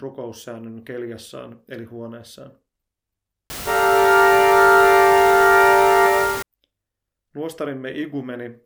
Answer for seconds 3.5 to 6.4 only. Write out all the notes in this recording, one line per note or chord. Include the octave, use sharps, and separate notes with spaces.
G4 A4 D5 F5 A#5 F6